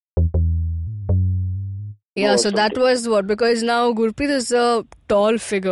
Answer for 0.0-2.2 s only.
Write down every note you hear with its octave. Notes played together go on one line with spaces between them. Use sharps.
E2
E2
A2
G#2
G2
F#2
G2
G#2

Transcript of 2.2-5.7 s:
Yeah, so that was what because now Gurpreet is a tall figure.